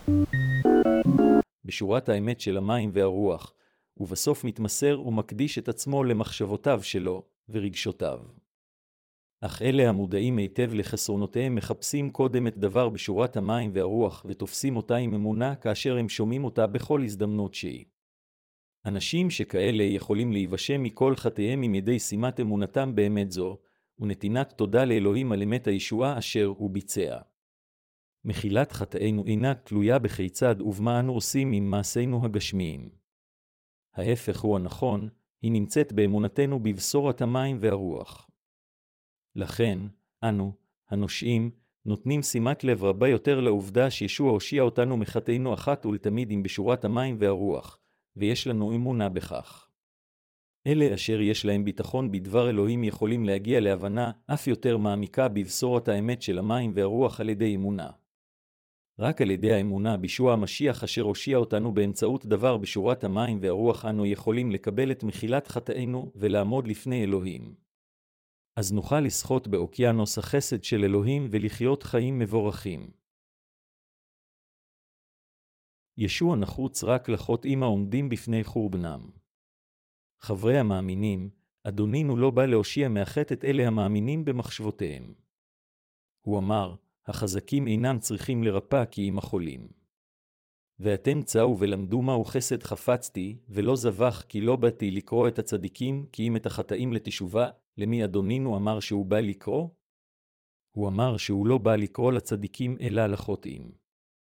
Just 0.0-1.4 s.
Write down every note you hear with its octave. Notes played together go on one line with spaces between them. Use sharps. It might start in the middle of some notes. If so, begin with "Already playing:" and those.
F#2 D4
C3 A#6
B3 D#4 F4 G4 A4 F#5
A#3 E4 C#5 E5 F#5
C#3 F3 F#3 C4 C#4
A3 C#4 D4 F4 G#4 F5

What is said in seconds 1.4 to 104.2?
בשורת האמת של המים והרוח, ובסוף מתמסר ומקדיש את עצמו למחשבותיו שלו ורגשותיו. אך אלה המודעים היטב לחסרונותיהם מחפשים קודם את דבר בשורת המים והרוח, ותופסים אותה עם אמונה כאשר הם שומעים אותה בכל הזדמנות שהיא. אנשים שכאלה יכולים להיוושם מכל חטאיהם עם ידי שימת אמונתם באמת זו, ונתינת תודה לאלוהים על אמת הישועה אשר הוא ביצע. מחילת חטאינו אינה תלויה בכיצד ובמה אנו עושים עם מעשינו הגשמיים. ההפך הוא הנכון, היא נמצאת באמונתנו בבשורת המים והרוח. לכן, אנו, הנושעים, נותנים שימת לב רבה יותר לעובדה שישוע הושיע אותנו מחטאינו אחת ולתמיד עם בשורת המים והרוח, ויש לנו אמונה בכך. אלה אשר יש להם ביטחון בדבר אלוהים יכולים להגיע להבנה אף יותר מעמיקה בבשורת האמת של המים והרוח על ידי אמונה. רק על ידי האמונה בישוע המשיח אשר הושיע אותנו באמצעות דבר בשורת המים והרוח אנו יכולים לקבל את מחילת חטאינו ולעמוד לפני אלוהים. אז נוכל לשחות באוקיינוס החסד של אלוהים ולחיות חיים מבורכים. ישוע נחוץ רק לחוטאים העומדים בפני חורבנם. חברי המאמינים, אדונינו לא בא להושיע מהחטא את אלה המאמינים במחשבותיהם. הוא אמר, החזקים אינם צריכים לרפא כי אם החולים. ואתם צאו ולמדו מהו חסד חפצתי, ולא זבח כי לא באתי לקרוא את הצדיקים, כי אם את החטאים לתשובה, למי אדונינו אמר שהוא בא לקרוא? הוא אמר שהוא לא בא לקרוא לצדיקים אלא לחוטאים.